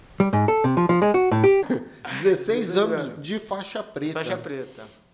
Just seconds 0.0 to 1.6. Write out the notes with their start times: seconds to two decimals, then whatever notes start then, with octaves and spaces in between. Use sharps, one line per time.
0.20 G3
0.33 G#2
0.48 A4
0.64 C3
0.77 F3
0.89 F3
1.02 G#3
1.14 F#4
1.31 A2
1.44 G4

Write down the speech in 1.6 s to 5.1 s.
16 anos de faixa preta. Faixa preta.